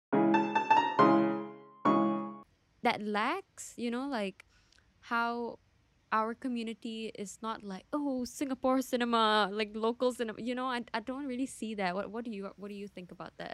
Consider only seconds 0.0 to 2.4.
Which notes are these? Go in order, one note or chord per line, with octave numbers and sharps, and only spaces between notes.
C#3 E3 G#3
A5
A5
A5
A#5
C#3 E3 G#3 C6
C#3 E3 G#3 C#6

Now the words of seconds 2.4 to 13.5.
that lacks. You know, like how our community is not like oh Singapore cinema, like local cinema. You know, I, I don't really see that. What what do you what do you think about that?